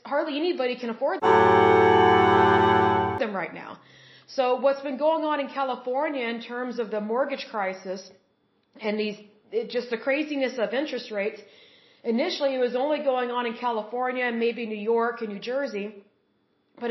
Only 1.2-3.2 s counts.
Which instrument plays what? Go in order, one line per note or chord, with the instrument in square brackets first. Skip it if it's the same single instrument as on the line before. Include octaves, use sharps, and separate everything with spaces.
[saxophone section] F#2 A2 G4 A4 F#5